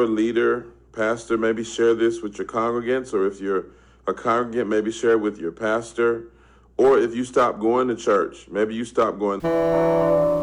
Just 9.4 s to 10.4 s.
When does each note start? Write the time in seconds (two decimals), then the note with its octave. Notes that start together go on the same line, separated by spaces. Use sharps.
9.44 D3 E3
9.72 F#3 D4 F#4
10.00 D3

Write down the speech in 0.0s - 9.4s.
a leader, pastor, maybe share this with your congregants, or if you're a congregant, maybe share it with your pastor. Or if you stop going to church, maybe you stop going